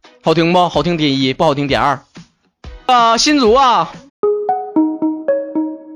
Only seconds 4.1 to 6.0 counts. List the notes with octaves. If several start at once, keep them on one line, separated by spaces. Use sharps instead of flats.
G#4
F#5
D#4
D#4
C#5
D#4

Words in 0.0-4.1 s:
好听不？好听点一，不好听点二。啊，新竹啊，